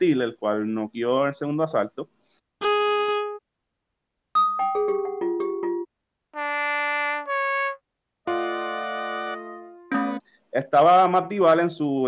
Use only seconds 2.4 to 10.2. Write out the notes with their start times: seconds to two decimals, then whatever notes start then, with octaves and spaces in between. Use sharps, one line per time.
2.62 G#4
4.35 D#6
4.59 G5
4.75 G#4
4.88 G4
5.05 F#5
5.21 F4
5.40 G4
5.63 F4
6.36 D4
7.28 C#5
8.27 A3 F4 D5 D#5 F#5
9.92 B2 A3 B3 C#4 D5 D#6